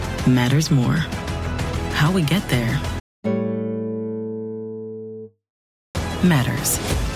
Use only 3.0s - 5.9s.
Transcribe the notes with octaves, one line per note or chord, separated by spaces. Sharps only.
A2 G3 A3 C#5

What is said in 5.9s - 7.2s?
matters.